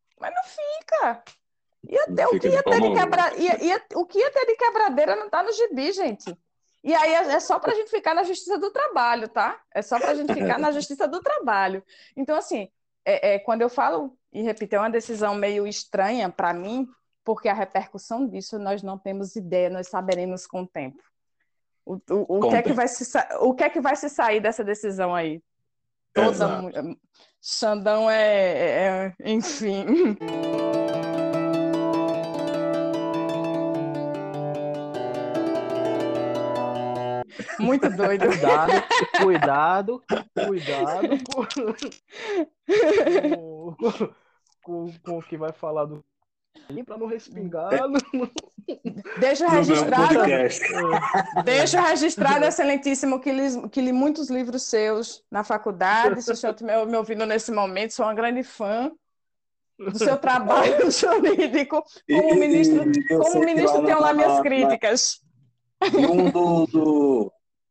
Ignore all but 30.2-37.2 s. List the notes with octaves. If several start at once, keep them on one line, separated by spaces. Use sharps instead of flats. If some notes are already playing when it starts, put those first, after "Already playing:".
Already playing: E3 A4
D4 B4
D5
A3
D5
E3 E5
G5
E3
G5
D4 E5
E3 E5
D4 A5
A3 B5
E3 A5
A5
E3
G5
D4 E5
D5
E3 E5
D4 G5
A3 B5
E3 A5
E3 A5
A5
D4
D3
D4
G3
D3
D3
D4
B2 G4
D4 G4
A3 E4
G4
B2 E4
G4
B2
A4
D4
D5
B2 E5
D4 B5
B3 A5
B2
B2